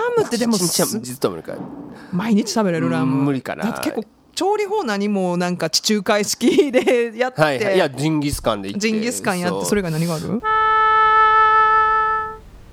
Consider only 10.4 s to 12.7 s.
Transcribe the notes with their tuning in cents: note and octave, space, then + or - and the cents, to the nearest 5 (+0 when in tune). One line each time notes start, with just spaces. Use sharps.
A4 -15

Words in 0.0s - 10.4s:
ムってでも毎日食べれるラーム。うん無理かな。だって結構調理法何もなんか地中海式でやって、はいはい。いやジンギスカンで行って。ジンギスカンやってそれが何がある？